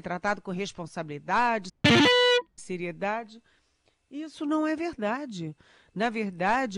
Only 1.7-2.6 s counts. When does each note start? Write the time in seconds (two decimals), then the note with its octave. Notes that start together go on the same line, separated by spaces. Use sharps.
1.85 D4
1.90 A#3
1.95 F4
2.00 D4
2.05 B4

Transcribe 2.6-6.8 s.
seriedade, isso não é verdade. Na verdade,